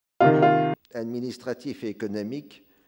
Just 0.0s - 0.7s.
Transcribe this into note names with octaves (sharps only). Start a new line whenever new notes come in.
C3 D#3 F4
F4